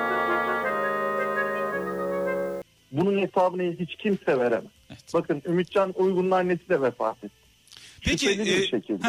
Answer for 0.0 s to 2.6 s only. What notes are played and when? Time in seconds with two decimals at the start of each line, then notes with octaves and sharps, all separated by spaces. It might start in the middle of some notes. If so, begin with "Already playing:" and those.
Already playing: F2 D#3 A#3 C#4
0.09 F#4
0.27 F4
0.45 F#4
0.64 D#2 C#3 G#3 D#4 C5
0.82 C#5
1.18 C5
1.36 C#5
1.54 D#5
1.72 C#2 C#3 F#3 C#5
1.85 D#5
1.98 D#5
2.12 C#5
2.25 C5